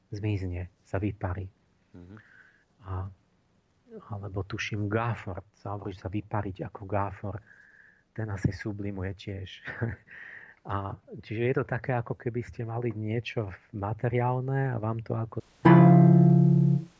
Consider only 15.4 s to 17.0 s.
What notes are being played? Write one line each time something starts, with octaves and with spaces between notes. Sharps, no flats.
C#3 F3 E4 F4 B5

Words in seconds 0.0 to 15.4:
zmizne, sa vyparí. Mm-hmm. A, alebo tuším gáfor, že sa vypariť ako gáfor, ten asi sublimuje tiež. A, čiže je to také, ako keby ste mali niečo materiálne a vám to ako